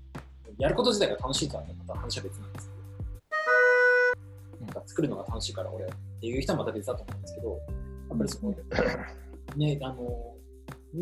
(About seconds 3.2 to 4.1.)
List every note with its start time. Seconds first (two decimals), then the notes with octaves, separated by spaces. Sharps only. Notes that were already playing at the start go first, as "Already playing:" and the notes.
3.32 D#5
3.47 B4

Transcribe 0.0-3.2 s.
やること自体が楽しいからまた話は別なんですけ